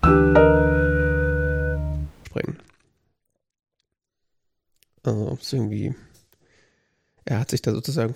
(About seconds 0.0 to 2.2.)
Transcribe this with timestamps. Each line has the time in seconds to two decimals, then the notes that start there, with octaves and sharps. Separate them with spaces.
0.03 D2 E3 D4 G4 B4 E6
0.35 A#4 D#5